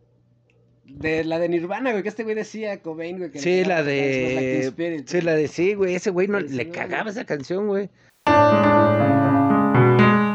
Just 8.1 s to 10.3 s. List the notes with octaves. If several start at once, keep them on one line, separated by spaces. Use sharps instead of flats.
A2 D4
G#3
D4
A2
C#3
C#3
G#3
B2
G#3